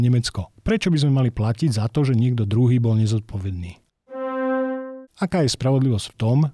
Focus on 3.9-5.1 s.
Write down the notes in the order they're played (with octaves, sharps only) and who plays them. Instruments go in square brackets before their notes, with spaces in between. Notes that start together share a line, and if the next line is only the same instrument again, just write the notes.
[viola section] C4